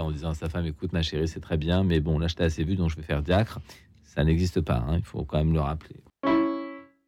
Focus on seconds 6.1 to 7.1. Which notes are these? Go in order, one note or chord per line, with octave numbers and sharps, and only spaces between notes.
C#4 E4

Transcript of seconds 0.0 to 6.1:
en disant à sa femme écoute ma chérie c'est très bien mais bon là je t'ai assez vu donc je vais faire diacre ça n'existe pas, hein, il faut quand même le rappeler.